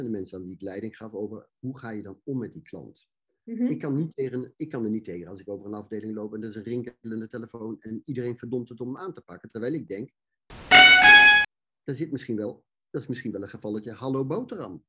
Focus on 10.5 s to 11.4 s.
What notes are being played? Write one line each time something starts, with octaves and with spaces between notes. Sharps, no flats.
F#5
G#5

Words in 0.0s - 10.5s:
en de mensen aan wie ik leiding gaf over hoe ga je dan om met die klant. Mm -hmm. ik, kan niet tegen, ik kan er niet tegen als ik over een afdeling loop en er is een rinkelende telefoon en iedereen verdomt het om hem aan te pakken. Terwijl ik denk,